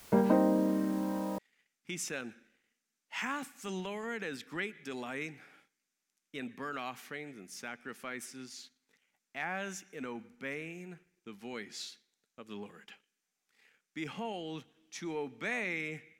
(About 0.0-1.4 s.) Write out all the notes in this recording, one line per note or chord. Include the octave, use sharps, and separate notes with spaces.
G3 A#3
C4 D#4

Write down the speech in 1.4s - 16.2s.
He said, Hath the Lord as great delight in burnt offerings and sacrifices as in obeying the voice of the Lord? Behold, to obey